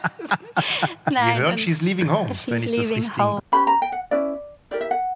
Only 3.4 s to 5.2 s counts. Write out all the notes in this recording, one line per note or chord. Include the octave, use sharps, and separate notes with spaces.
C#4 G4 B4 B5
A#5
G5
F#5
C#4 E4 B4 D5
E4 G4 A#4 D5
E5
F#5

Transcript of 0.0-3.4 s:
Nein, wir hören She's Leaving Home, She's wenn ich das richtig,